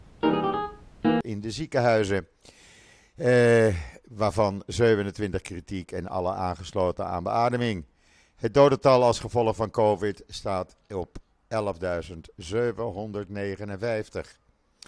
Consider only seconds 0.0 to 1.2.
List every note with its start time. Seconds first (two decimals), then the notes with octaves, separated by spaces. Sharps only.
0.23 E3 G3 A#3 D#4 A#4
0.33 G#4
0.44 G4
0.54 G#4
1.05 E3 A#3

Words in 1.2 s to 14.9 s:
in de ziekenhuizen. Eh, waarvan 27 kritiek en alle aangesloten aan beademing. Het dodental als gevolg van COVID staat op 11.759.